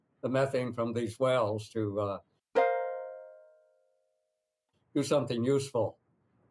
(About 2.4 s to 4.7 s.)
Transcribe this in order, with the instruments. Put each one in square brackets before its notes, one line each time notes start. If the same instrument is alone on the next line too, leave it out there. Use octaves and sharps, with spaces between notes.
[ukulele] A#4 C5 D#5 F5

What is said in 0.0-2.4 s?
the methane from these wells to uh,